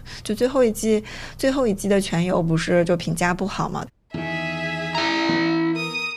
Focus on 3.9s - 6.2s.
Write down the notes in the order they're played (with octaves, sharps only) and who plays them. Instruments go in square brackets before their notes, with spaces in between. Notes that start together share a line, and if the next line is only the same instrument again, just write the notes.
[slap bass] E2 D#3 [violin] G#4 E5
[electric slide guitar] E4 A#5
[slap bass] E3 B3
[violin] A#4 D#6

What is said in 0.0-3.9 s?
就最后一季最后一季的全游不是就评价不好吗？